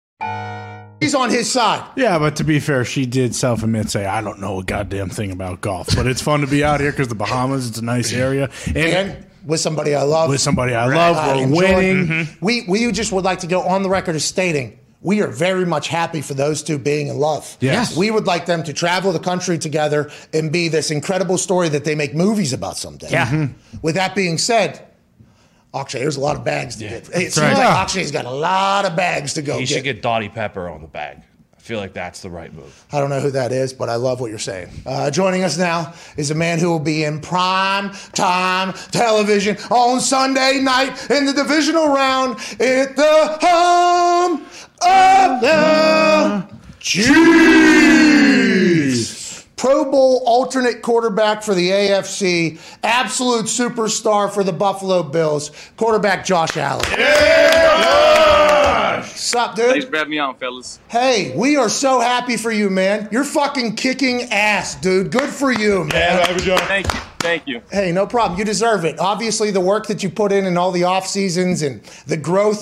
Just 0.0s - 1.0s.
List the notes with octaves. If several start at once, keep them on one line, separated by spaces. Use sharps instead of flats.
G#2 A#4 F#5 G#5 A5